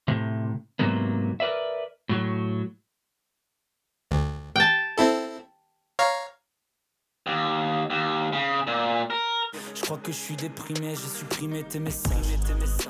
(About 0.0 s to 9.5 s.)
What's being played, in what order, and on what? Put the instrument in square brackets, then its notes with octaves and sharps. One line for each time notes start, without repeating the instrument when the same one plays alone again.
[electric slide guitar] A2 C3
G#2 C3 F#3 A#3 B3
A#4 B4 D5 E5
A2 F#3
[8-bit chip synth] D2
[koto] G5 A5
[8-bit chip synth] C4 E4 A4
C#5 F5 A#5
[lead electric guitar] D#2
D#2
C#3
A#2
A#4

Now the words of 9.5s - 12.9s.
Je crois que je suis déprimé, j'ai supprimé tes messages.